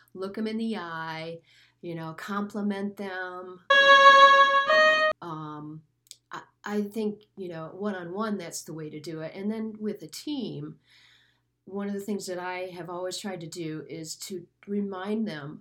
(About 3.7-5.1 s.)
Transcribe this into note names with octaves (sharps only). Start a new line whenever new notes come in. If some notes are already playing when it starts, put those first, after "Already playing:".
Already playing: C#5
D#5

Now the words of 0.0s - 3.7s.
look them in the eye, you know, compliment them.